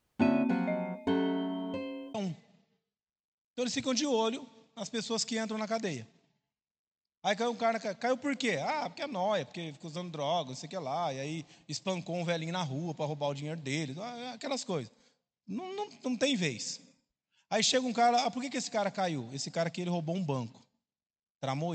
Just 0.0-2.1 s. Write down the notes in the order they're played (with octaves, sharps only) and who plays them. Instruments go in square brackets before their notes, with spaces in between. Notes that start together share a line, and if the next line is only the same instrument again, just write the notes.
[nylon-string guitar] D3 C#4 E5 [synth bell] A#3 C4 D#7
[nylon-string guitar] F3 F#3 G4
[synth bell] D#5
[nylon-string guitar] F#3 A3 A4 [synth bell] C#4 G7
[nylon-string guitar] C5